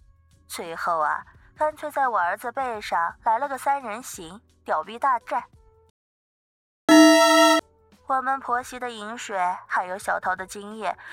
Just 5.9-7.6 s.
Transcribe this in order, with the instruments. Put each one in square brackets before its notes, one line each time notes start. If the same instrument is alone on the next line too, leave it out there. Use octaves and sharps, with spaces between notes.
[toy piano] D#4 [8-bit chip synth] E5 A#5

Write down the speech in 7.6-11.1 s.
我们婆媳的饮水，还有小桃的精液，